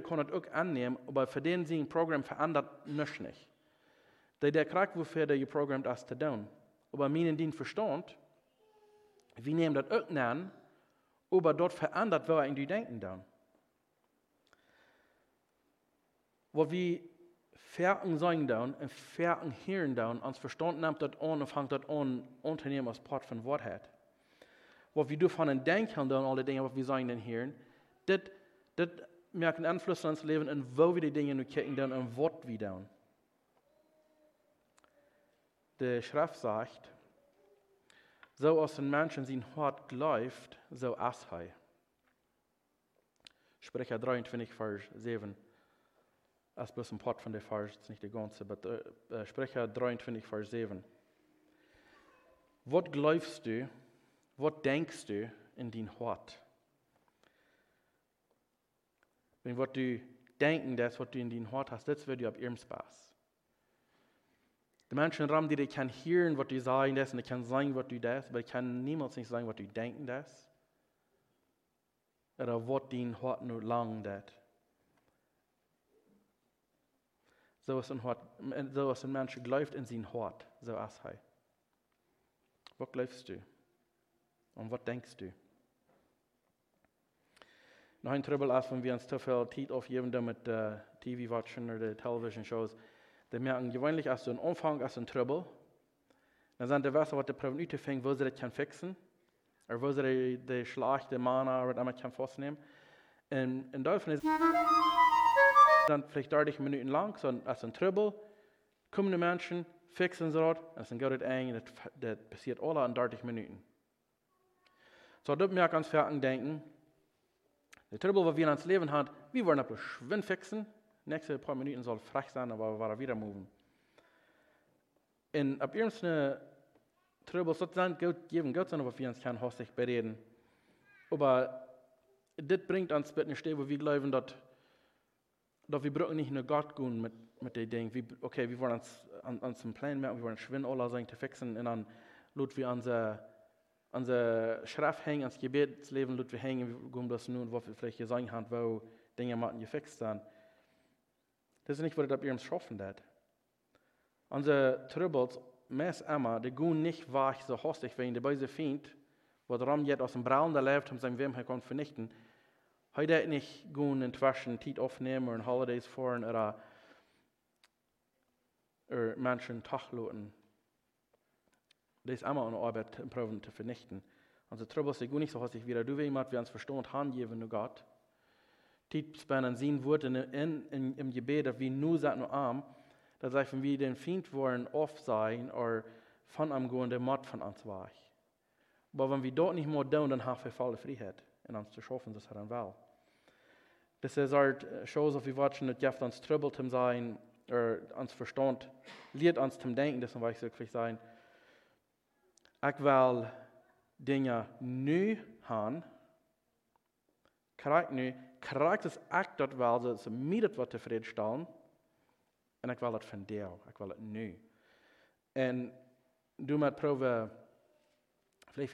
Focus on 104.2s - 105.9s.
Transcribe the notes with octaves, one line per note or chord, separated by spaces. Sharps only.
D#4
E4
F5
D#6
C6
B5
A#5
A#5
C#5
D6
D#5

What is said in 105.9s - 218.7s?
sind vielleicht 30 Minuten lang, so als ein Trouble, kommen die Menschen, fixen sie das, und dann geht es eng, das, das passiert alle in 30 Minuten. So, dort mir ganz fertig denken, der Trouble, was wir in uns Leben haben, wir wollen etwas schwind fixen, nächste paar Minuten soll frech sein, aber wir wieder moven. Und ab irgendeine Trouble, so dann Gott geben, Gott sein, was wir uns kann, hostig bereden. Aber das bringt uns bitte Stelle, wo wir glauben, dass dass wir brauchen nicht nur Gott gehen mit, mit den Dingen. Wie, okay, wir wollen uns an, an zum Plan merken, wir wollen schwimmen, alle sagen, zu fixen, und dann lut wir unser, unser Schrift hängen, ans Gebetsleben lut wir hängen, wir gehen das nun, wo wir vielleicht gesagt haben, wo Dinge mal gefixt sind. Das ist nicht, was bei uns schaffen hat. Unsere Troubles, meist immer, die gehen nicht wach so hostig, wenn die böse Feind, wo der Ram jetzt aus dem Braun der lebt, um sein Wem kommt vernichten, Heute nicht gehen inzwischen Zeit aufnehmen oder Holidays fahren oder, oder Menschen tachluten. Das ist immer eine Arbeit, um Proben zu vernichten. Also Trouble ist nicht so häufig wieder. Du jemand, wir uns verstehen, handgeben nur Gott. Zeit spenden, sehen Worte in, in, im Gebet, dass wir nur sagen, nur arm, dass sagen, wir den Feind wollen oft sein oder von am gehen, der Mord von uns war. Aber wenn wir dort nicht mehr tun, dann haben wir volle Freiheit in uns zu schaffen, das hat er will. Das ist halt shows of wie watchen, das Jeff uns trübbelt im sein, oder uns verstand, lehrt uns zum Denken, das ich wirklich sein. Ich will Dinge nu haben, krijg nu, krijg das ich dat wel, dat ze mij dat wat tevreden stellen, en ik wil het van jou, ik wil het nu. En du met proeven, vielleicht